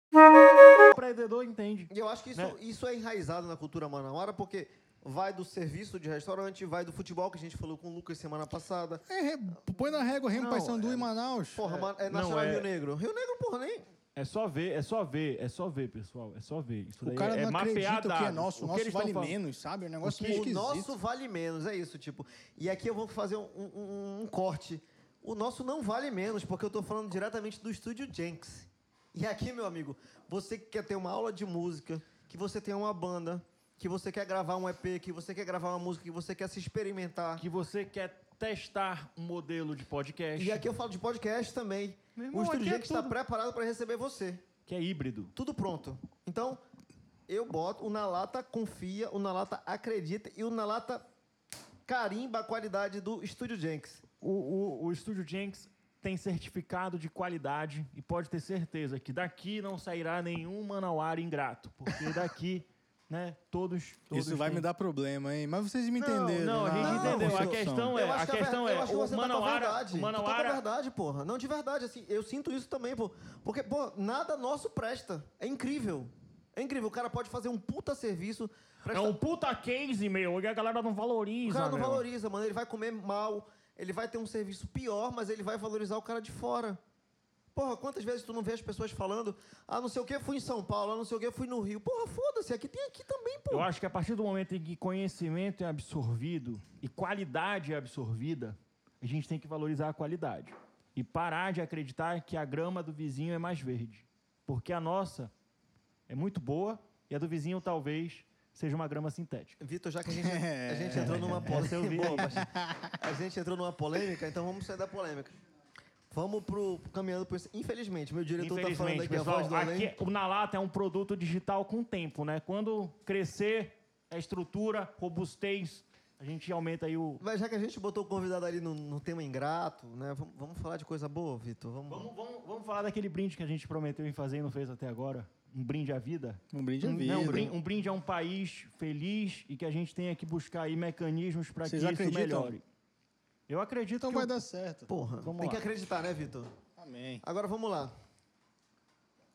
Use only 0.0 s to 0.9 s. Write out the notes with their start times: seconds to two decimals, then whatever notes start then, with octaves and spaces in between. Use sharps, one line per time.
0.14 D#4
0.33 C#5
0.56 C#5
0.77 G#4